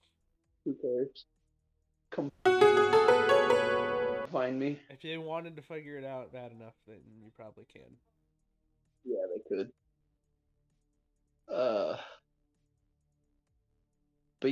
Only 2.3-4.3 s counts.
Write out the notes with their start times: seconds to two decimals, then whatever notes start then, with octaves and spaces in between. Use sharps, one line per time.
2.45 F#4
2.61 G#4
2.77 G#4
2.93 A4
3.08 B4
3.29 C#5
3.50 B4